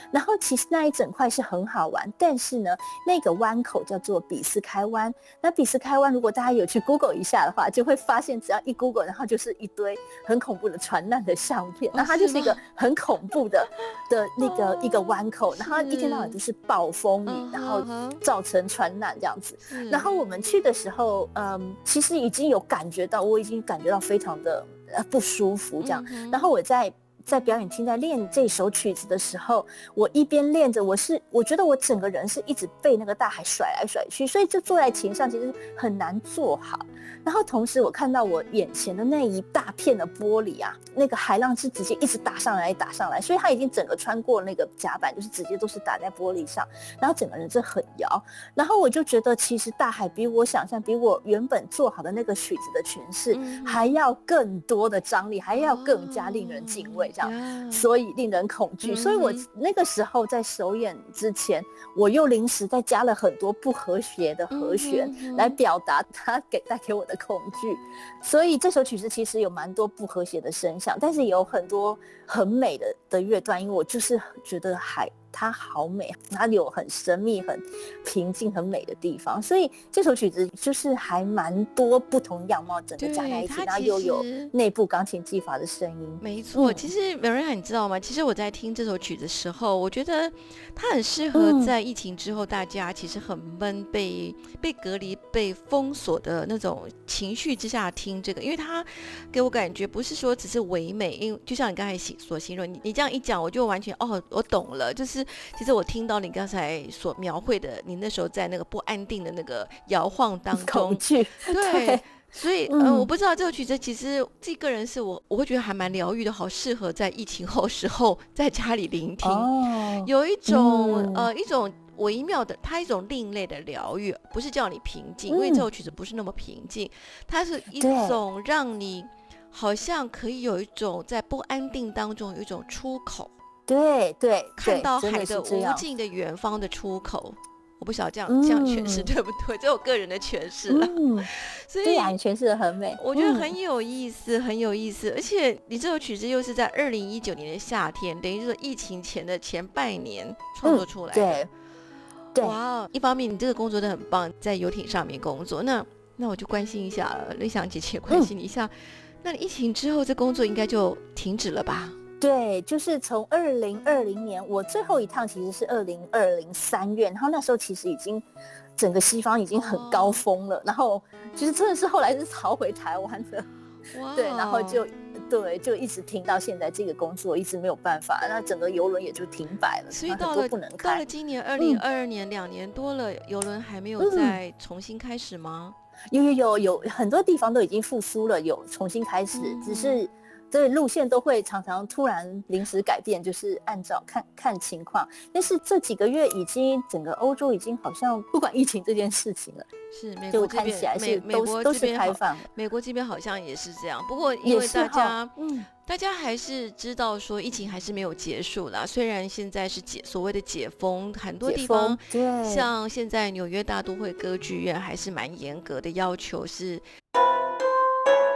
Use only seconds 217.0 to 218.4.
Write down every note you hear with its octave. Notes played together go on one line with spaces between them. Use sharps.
C3 F3 B4
C5
E3 A3 C#5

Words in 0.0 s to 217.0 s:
然后其实那一整块是很好玩，但是呢，那个湾口叫做比斯开湾。那比斯开湾，如果大家有去 Google 一下的话，就会发现只要一 Google，然后就是一堆很恐怖的船难的相片。哦那它就是一个很恐怖的的那个哦一个湾口，然后一天到晚都是暴风嗯雨，然后造成船难这样子。然后我们去的时候，嗯，其实已经有感觉到，我已经感觉到非常的呃不舒服这样。嗯然后我在在表演厅在练这首曲子的时候，我一边练着，我是我觉得我整个人是一直被那个大海甩来甩去，所以就坐在琴上其实很难坐好。然后同时我看到我眼前的那一大片的玻璃啊，那个海浪是直接一直打上来打上来，所以它已经整个穿过那个甲板，就是直接都是打在玻璃上，然后整个人是很摇。然后我就觉得其实大海比我想象，比我原本做好的那个曲子的诠释嗯还要更多的张力，还要更加令人敬畏这样。呀所以令人恐惧，嗯所以我那个时候在首演之前，我又临时再加了很多不和谐的和弦，来表达它给带给我的恐惧。所以这首曲子其实有蛮多不和谐的声响，但是也有很多很美的的乐段，因为我就是觉得海它好美，它有很神秘、很平静、很美的地方。所以这首曲子就是还蛮多不同样貌，整个加在一起，然后又有内部钢琴技法的声音。没错，嗯其实美瑞亚你知道吗？其实我在听这首曲子的时候，我觉得它很适合嗯在疫情之后，大家其实很闷、被被隔离、被封锁的那种情绪之下听这个，因为它给我感觉不是说只是唯美，因为就像你刚才形所形容，你你这样一讲，我就完全哦，我懂了。就是其实我听到你刚才所描绘的，你那时候在那个不安定的那个摇晃当中，恐惧， 对，所以嗯、嗯。我不知道这首曲子其实自己个人是我我会觉得还蛮疗愈的，好适合在疫情后时候在家里聆听，哦，有一种、嗯。呃一种微妙的，它一种另类的疗愈，不是叫你平静，因为嗯这首曲子不是那么平静，它是一种让你好像可以有一种在不安定当中有一种出口，对对，看到海的。无尽的远方的出口。我不晓得这样、这样诠释嗯对不对？这我个人的诠释了。嗯，所以对呀，你诠释的很美。我觉得嗯很有意思，很有意思。而且你这首曲子又是在二零一九年的夏天，等于就是疫情前的前半年创作出来的。对对哇哦！一方面你这个工作的很棒，在游艇上面工作，那那我就关心一下了，丽香姐姐关心你一下。那你疫情之后这工作应该就停止了吧？对，就是从二零二零年，我最后一趟其实是二零二零三月，然后那时候其实已经整个西方已经很高峰了，然后其实真的是后来是逃回台湾的，哇！对，然后就对，就一直停到现在这个工作一直没有办法，那整个游轮也就停摆了，所以然后很多到了不能开到了。今年二零二二年两年多了，游轮还没有嗯再重新开始吗？有有有有很多地方都已经复苏了，有重新开始，嗯只是对路线都会常常突然临时改变，就是按照看看情况。但是这几个月已经整个欧洲已经好像不管疫情这件事情了，是美就国这边看起来是美美都都是开放了，美国这边好像也是这样，不过因也为大家，嗯，大家还是知道说疫情还是没有结束啦。虽然现在是解所谓的解封，很多地方封对，像现在纽约大都会歌剧院还是蛮严格的要求，是